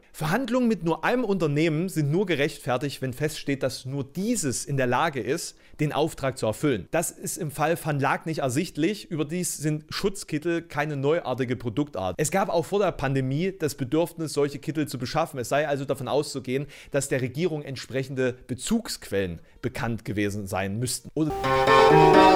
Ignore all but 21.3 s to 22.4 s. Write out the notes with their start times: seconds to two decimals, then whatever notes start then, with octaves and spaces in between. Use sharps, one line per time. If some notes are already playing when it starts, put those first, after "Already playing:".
Already playing: G4
21.44 C3
21.67 C3 A4
21.79 A4
21.90 D#3 G4
22.02 F#4
22.13 F#3 D#4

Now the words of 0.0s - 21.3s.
Verhandlungen mit nur einem Unternehmen sind nur gerechtfertigt, wenn feststeht, dass nur dieses in der Lage ist, den Auftrag zu erfüllen. Das ist im Fall Van Laak nicht ersichtlich. Überdies sind Schutzkittel keine neuartige Produktart. Es gab auch vor der Pandemie das Bedürfnis, solche Kittel zu beschaffen. Es sei also davon auszugehen, dass der Regierung entsprechende Bezugsquellen bekannt gewesen sein müssten oder